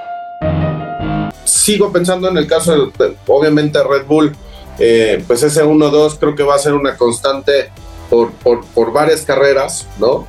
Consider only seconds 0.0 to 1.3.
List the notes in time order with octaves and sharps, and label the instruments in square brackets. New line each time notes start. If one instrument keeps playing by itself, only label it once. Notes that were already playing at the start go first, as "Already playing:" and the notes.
Already playing: [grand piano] F5
[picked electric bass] F1 F2 D#3 [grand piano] D#5
[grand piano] D#5
F5
[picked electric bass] G#1 G#2 D#3 [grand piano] F5